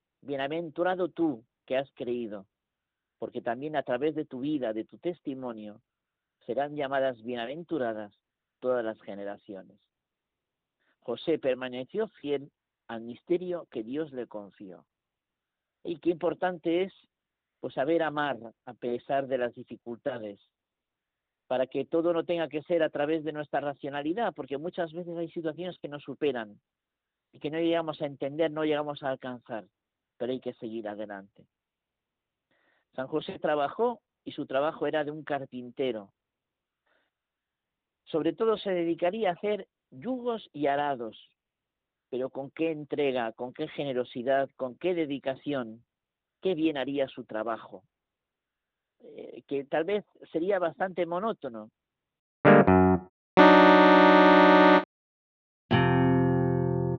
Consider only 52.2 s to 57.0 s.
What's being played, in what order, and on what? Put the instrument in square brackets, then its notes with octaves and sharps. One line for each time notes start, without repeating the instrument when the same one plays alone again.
[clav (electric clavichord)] D3 G3 G#3 A#3
F#2
[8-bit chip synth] F#3 D4 D#4
[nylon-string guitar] F2 C3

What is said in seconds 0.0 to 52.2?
Bienaventurado tú que has creído, porque también a través de tu vida, de tu testimonio, serán llamadas bienaventuradas todas las generaciones. José permaneció fiel al misterio que Dios le confió. Y qué importante es pues saber amar a pesar de las dificultades, para que todo no tenga que ser a través de nuestra racionalidad, porque muchas veces hay situaciones que nos superan y que no llegamos a entender, no llegamos a alcanzar, pero hay que seguir adelante. San José trabajó y su trabajo era de un carpintero. Sobre todo se dedicaría a hacer yugos y arados, pero con qué entrega, con qué generosidad, con qué dedicación, qué bien haría su trabajo, eh, que tal vez sería bastante monótono,